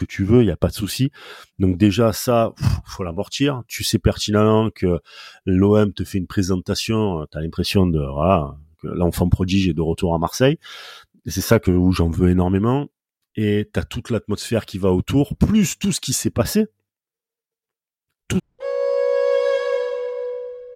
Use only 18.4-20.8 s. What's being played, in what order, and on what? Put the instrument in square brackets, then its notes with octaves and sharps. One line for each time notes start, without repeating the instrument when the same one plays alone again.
[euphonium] B4 [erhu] C#5